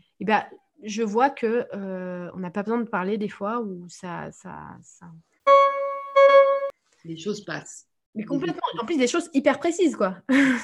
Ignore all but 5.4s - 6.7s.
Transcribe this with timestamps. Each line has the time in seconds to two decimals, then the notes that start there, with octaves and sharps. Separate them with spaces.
5.47 C#5
6.16 C#5
6.28 C#5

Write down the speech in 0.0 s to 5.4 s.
eh ben, je vois que on n'a pas besoin de parler des fois où ça, ça, ça...